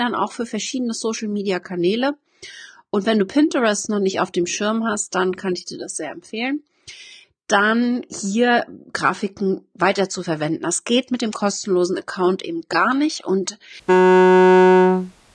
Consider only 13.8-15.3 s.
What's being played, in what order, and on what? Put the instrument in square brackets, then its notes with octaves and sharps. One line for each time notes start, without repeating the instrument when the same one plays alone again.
[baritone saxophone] F#3